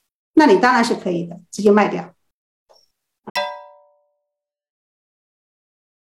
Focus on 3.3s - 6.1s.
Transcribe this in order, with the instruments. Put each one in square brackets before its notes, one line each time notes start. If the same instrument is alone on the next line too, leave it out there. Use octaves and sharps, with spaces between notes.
[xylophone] D5 F#5 A#5 B5 B6